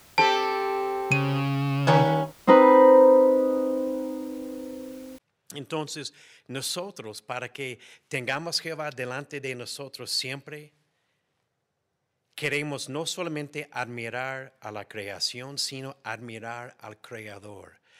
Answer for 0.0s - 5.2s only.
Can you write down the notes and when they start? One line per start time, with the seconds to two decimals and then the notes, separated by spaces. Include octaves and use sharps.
0.18 C4 G4 A4 A5
1.12 C#3 D#7
1.87 D#3 G3 A#3 C#4
2.47 C4 D#4 B4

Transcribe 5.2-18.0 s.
Entonces, nosotros, para que tengamos Jehová delante de nosotros siempre, queremos no solamente admirar a la creación, sino admirar al Creador.